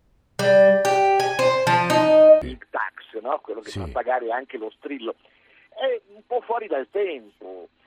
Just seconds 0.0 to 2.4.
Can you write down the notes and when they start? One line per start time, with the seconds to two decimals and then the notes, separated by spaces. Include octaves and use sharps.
0.39 G3
0.85 G4
1.20 G#5
1.39 C5
1.67 F3
1.90 D#4